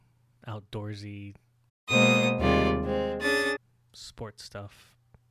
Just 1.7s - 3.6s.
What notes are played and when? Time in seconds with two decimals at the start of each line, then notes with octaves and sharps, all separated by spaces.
1.89 B2 G#3 A#3 C5 D#6
2.40 D#2 C3 G3 G#3 F4 D5
2.83 G#3 C4
3.22 C#4 D4 G#4 D#6 A6